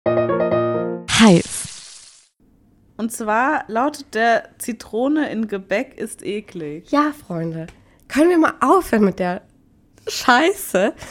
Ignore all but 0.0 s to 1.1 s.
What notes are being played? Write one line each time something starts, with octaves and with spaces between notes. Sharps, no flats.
A#2 D#5
D#5
F3 A#3 C#5
D#5
A#2 D#5
F3 A#3